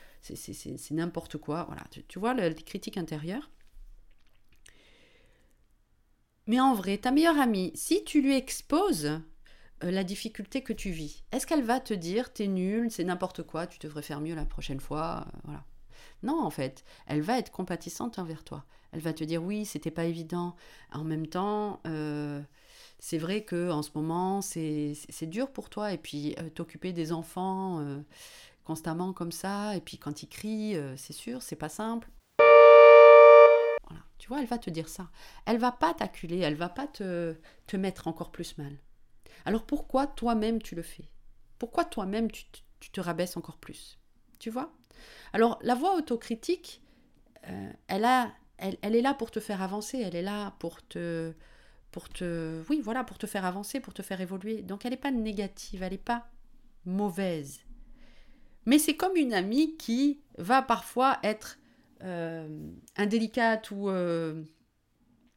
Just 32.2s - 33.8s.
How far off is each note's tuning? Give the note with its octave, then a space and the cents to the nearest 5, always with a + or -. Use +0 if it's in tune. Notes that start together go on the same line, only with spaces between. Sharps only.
A#4 +0 D5 +0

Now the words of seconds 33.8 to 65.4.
Voilà. Tu vois, elle va te dire ça. Elle va pas t'acculer, elle va pas te, te mettre encore plus mal. Alors pourquoi toi-même tu le fais? Pourquoi toi-même tu, tu, te rabaisses encore plus? Tu vois? Alors, la voix autocritique, elle, a, elle, elle est là pour te faire avancer, elle est là pour te pour te, voilà, pour te faire avancer, pour te faire évoluer. Donc elle n'est pas négative, elle n'est pas mauvaise. Mais c'est comme une amie qui va parfois être euh, indélicate ou euh,